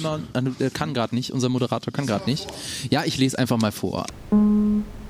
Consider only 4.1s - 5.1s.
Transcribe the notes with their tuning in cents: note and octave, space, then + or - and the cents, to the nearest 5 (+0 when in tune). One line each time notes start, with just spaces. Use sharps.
G#3 +15